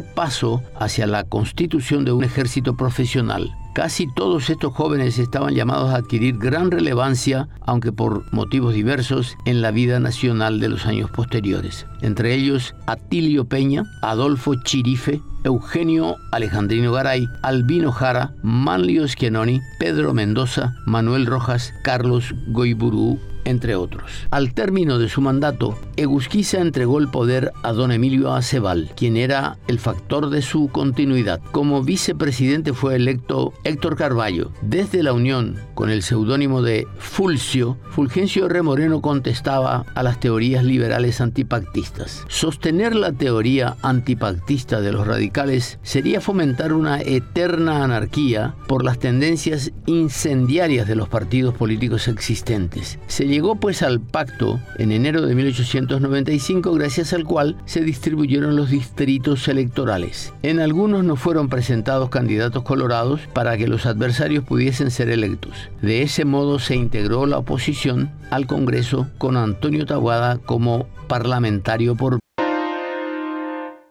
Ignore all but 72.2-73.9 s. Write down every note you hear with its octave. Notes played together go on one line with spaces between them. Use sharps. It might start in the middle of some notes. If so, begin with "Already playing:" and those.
D4 D#4 F4 C5 A#5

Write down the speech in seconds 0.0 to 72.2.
paso hacia la constitución de un ejército profesional. Casi todos estos jóvenes estaban llamados a adquirir gran relevancia, aunque por motivos diversos, en la vida nacional de los años posteriores. Entre ellos, Atilio Peña, Adolfo Chirife, Eugenio Alejandrino Garay, Albino Jara, Manlio Schianoni, Pedro Mendoza, Manuel Rojas, Carlos Goiburú, entre otros. Al término de su mandato, Egusquiza entregó el poder a don Emilio Acebal, quien era el factor de su continuidad. Como vicepresidente fue electo Héctor Carballo. Desde la unión con el seudónimo de Fulcio, Fulgencio R. Moreno contestaba a las teorías liberales antipactistas. Sostener la teoría antipactista de los radicales sería fomentar una eterna anarquía por las tendencias incendiarias de los partidos políticos existentes. Se llegó pues al pacto en enero de 1895 gracias al cual se distribuyeron los distritos electorales. En algunos no fueron presentados candidatos colorados para que los adversarios pudiesen ser electos. De ese modo se integró la oposición al Congreso con Antonio Taguada como parlamentario por